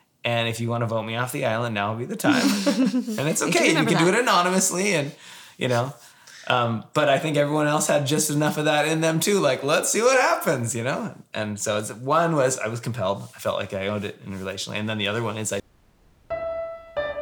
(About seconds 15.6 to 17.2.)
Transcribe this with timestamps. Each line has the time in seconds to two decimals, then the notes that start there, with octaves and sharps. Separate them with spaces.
16.30 E5
16.97 D5